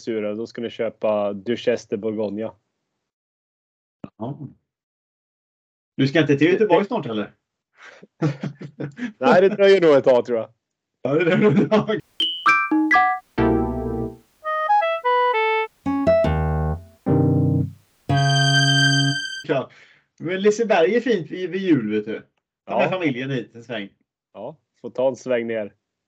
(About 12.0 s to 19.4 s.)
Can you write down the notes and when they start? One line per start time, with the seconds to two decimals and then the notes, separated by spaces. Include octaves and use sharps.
12.20 F#7 G7
12.46 D6 E6 G6 D7
12.71 D#4
12.91 F#5 D6 G#6 B6
13.38 C2 B2 A#3 E4 G4 A4
14.45 D#5
14.69 G#5
14.82 E5
15.05 B4
15.33 A4
15.86 C#4
16.07 E5
16.24 D#2
17.06 G2 C3 D#3 G3 C4
18.09 C#3 G6